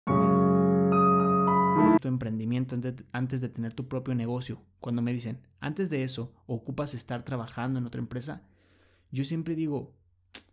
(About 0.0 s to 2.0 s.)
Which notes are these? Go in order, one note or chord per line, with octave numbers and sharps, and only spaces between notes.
F#2 C#3 G#3 C#6
D#6
D#6
B5
D#3 A3 E4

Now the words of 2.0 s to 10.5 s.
tu emprendimiento, antes de tener tu propio negocio, cuando me dicen, antes de eso, ocupas estar trabajando en otra empresa, yo siempre digo,